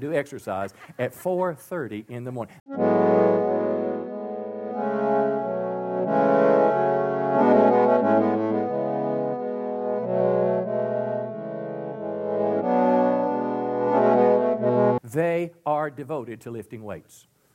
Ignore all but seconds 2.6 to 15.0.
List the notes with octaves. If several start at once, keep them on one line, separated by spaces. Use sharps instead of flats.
C#4
A2 F#3 G#3 B3
A2 F#3
A2 G#3
C#3 G#3 A3 C#4
B2 F#3
C#3 E3 G#3 A3 C#4
C#3 F#3
B2 G#3 B3 D4
A3 C#4
G#3 B3
A3 C#4
A2 G#3 A3 C#4
G#3 B3
A3
G#3 B3
C#3 E3 G#3
B2 G#3
B2 F#3 A3
A3
G#3
A3
B2 G#3 A3
C#3 E3 G#3
A2 E3 G#3
A3
B3
C#4
B2 F#3 B3 D4
B2 G#3
B2 G#3 A3 C#4
C#4
G#3 B3
A3
B2 G#3 A3
A3
G#3